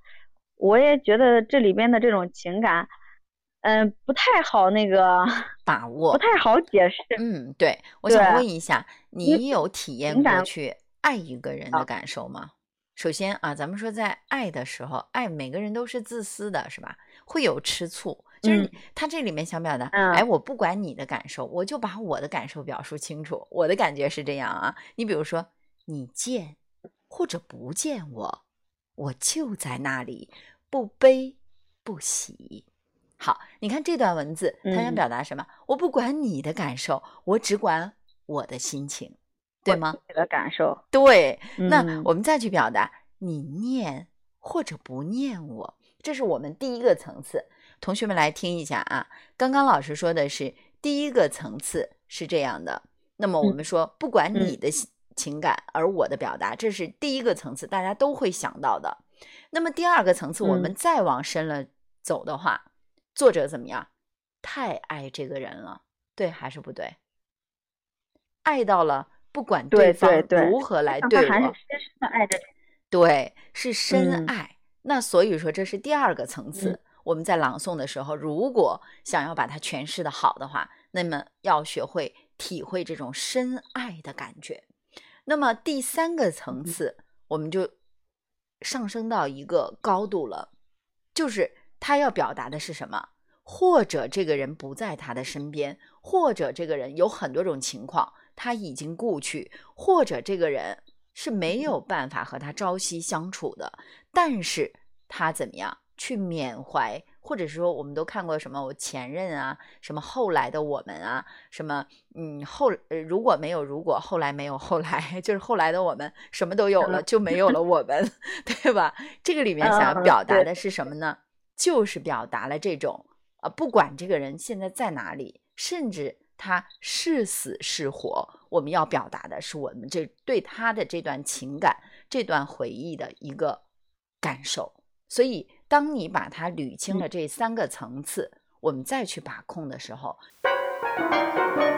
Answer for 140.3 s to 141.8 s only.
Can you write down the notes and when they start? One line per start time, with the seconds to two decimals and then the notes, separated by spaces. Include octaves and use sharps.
140.44 C5 C#5 F#5 G5 B5
140.83 A#4 G#5
140.97 E4 F4 F#5
141.12 D#4 D5 F5 G5 C6 C#6
141.36 F#4 A#4 C5 F#5
141.56 D4 D5 D#5 C#6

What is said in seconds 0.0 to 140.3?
我也觉得这里边的这种情感，嗯，不太好那个把握，不太好解释。嗯，对，我想问一下，你有体验过去？爱一个人的感受吗？首先啊，咱们说在爱的时候，爱每个人都是自私的，是吧？会有吃醋，就是他这里面想表达，哎，我不管你的感受，我就把我的感受表述清楚。我的感觉是这样啊，你比如说，你见或者不见我，我就在那里，不悲不喜。好，你看这段文字，他想表达什么？我不管你的感受，我只管我的心情。对吗？你的感受对，那我们再去表达，你念或者不念我，这是我们第一个层次。同学们来听一下啊，刚刚老师说的是第一个层次是这样的。那么我们说，不管你的情感，而我的表达，这是第一个层次，大家都会想到的。那么第二个层次，我们再往深了走的话，作者怎么样？太爱这个人了，对还是不对？爱到了。不管对方如何来对我，还是深深的爱着。对，是深爱。那所以说，这是第二个层次。我们在朗诵的时候，如果想要把它诠释的好的话，那么要学会体会这种深爱的感觉。那么第三个层次，我们就上升到一个高度了，就是他要表达的是什么？或者这个人不在他的身边，或者这个人有很多种情况。他已经故去，或者这个人是没有办法和他朝夕相处的，但是他怎么样去缅怀，或者说我们都看过什么我前任啊，什么后来的我们啊，什么嗯后呃如果没有如果后来没有后来， 就是后来的我们什么都有了就没有了我们，对吧？这个里面想要表达的是什么呢？就是表达了这种啊，不管这个人现在在哪里，甚至。他是死是活，我们要表达的是我们这对他的这段情感、这段回忆的一个感受。所以，当你把它捋清了这三个层次，我们再去把控的时候，